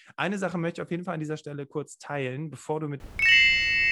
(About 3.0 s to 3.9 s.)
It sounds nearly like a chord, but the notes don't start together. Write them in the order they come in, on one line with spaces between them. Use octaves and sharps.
C#7 E7 A#6 F#7 C7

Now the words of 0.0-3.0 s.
Eine Sache möchte ich auf jeden Fall an dieser Stelle kurz teilen, bevor du mit